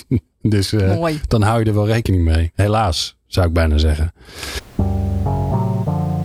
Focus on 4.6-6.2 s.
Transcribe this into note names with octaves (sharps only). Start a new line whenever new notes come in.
C#2 F#2 G3
G#1 F#2 C#3
A2 C3 F#3
F#2 D3 F3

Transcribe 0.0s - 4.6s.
dus uh, Mooi. dan hou je er wel rekening mee. Helaas, zou ik bijna zeggen.